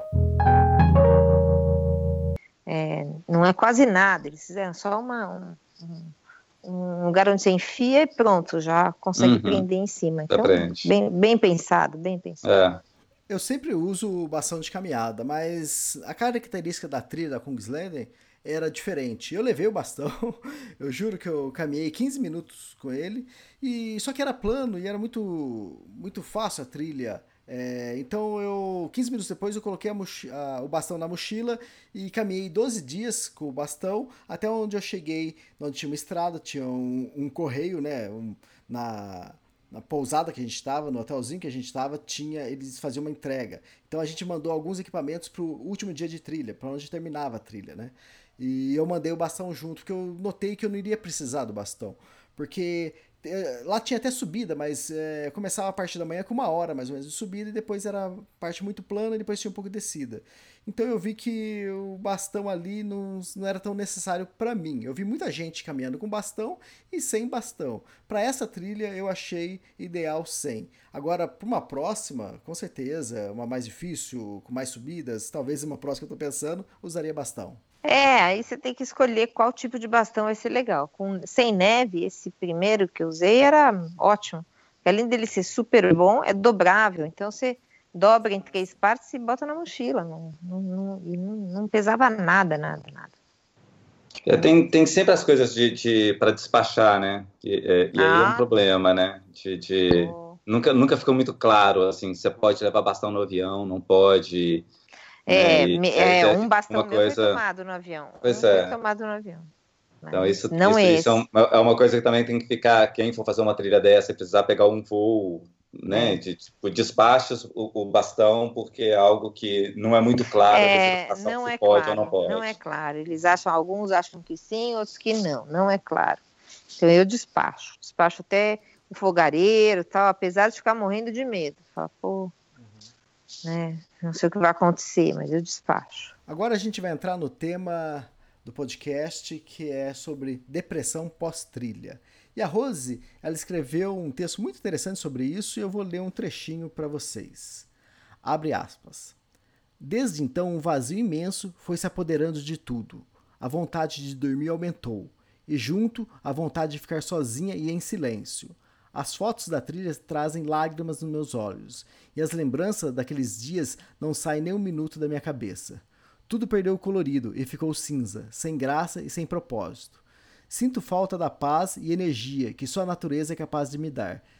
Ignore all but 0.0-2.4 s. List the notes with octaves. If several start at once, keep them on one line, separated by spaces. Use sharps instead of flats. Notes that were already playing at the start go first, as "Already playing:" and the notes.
Already playing: D#5
E2 B2 G#3
G#5
E2 B2 G#3 G5
E2 C#3 E3 G3 G#5
C#5
A#4